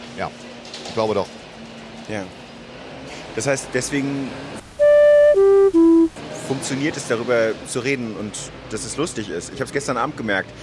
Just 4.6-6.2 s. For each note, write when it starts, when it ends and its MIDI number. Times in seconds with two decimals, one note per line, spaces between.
4.80 5.33 74
5.35 5.67 67
5.74 6.04 64